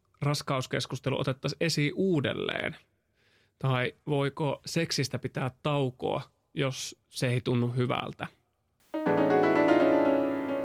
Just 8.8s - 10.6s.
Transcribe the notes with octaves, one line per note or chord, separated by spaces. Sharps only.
D#4
A2 E3 G#3 B3 D4
C#4 D#4
F#4 G#4
E4 F#4
D4 E4
D#4 F4
C#4 D#4
D4
C#4
C#4